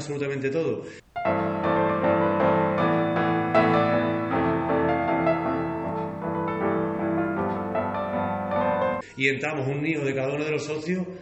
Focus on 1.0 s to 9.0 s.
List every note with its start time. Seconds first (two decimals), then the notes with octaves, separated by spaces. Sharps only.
1.16 F5
1.25 G2 E3 A3 C4 E5
1.63 G2 E3 A3 C4 D5
1.76 C5
1.89 D5
2.02 G2 E3 A3 C4
2.21 B4
2.40 G2 E3 A3 C4
2.78 A2 E3 B3 D5
3.16 A2 E3 B3
3.55 A2 E3 B3 E5
3.74 D5
3.92 A2 E3 B3
4.31 F2 C3 E3 A3
4.69 F2 C3 E3 A3 D5
4.88 F5
5.08 F2 C3 E3 A3 F5
5.26 E5
5.45 F2 C3 E3 A3
5.84 G2 E3 A3
6.22 G2 E3 A3 B4
6.35 B4
6.48 A4
6.60 G2 E3 A3 G4
6.99 G2 E3 A3 E4
7.17 F4
7.36 G2 F3 B3 G4
7.56 A4
7.75 G2 F3 B3 E5
7.94 D5
8.13 G2 F3 B3
8.51 G2 F3 B3 D5
8.61 C5
8.71 B4
8.81 C5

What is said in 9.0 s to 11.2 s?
Y entramos un niño de cada uno de los socios